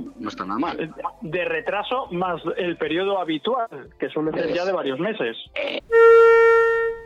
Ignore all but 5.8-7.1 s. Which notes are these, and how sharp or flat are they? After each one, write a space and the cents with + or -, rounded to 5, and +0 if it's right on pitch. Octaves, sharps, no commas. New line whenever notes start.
A#4 -30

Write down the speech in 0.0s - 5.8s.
está, nada mal. De retraso más el periodo habitual, que suele ser ya de varios meses.